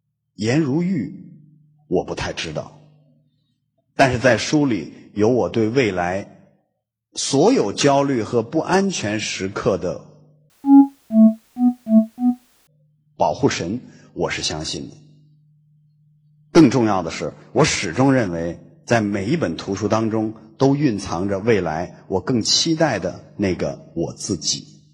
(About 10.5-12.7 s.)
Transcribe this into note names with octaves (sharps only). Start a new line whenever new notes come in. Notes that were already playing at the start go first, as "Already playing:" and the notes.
C#4
A3
B3
A3
B3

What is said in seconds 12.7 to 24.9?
保护神，我是相信的。更重要的是，我始终认为，在每一本图书当中，都蕴藏着未来我更期待的那个我自己。